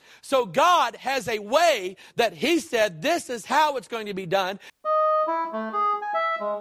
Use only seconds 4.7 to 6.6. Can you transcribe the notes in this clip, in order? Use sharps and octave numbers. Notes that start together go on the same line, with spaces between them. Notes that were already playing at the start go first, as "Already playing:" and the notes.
D#5
E4
A3
G#4
G#5
E5
G#3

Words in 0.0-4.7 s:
So God has a way that He said this is how it's going to be done.